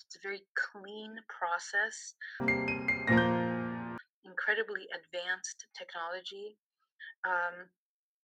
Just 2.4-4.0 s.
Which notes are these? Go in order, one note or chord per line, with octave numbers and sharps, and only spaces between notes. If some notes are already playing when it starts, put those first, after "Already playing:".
Already playing: C3 G3 A#3
C7
D#7
C7
A#2 F3 A#3 A#6
G6